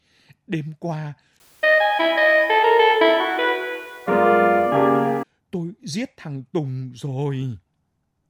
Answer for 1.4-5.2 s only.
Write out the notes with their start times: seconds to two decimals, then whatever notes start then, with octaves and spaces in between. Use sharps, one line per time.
1.63 D#5
1.80 G#5
1.99 E4
2.17 D#5
2.50 A4
2.64 A#4
2.79 A4
3.01 E4
3.20 F#4
3.38 B4
4.08 F#2 G#3 B3 F4 A#4 D5
4.72 C#3 A#3 G4 G#4 A5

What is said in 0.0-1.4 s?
Đêm qua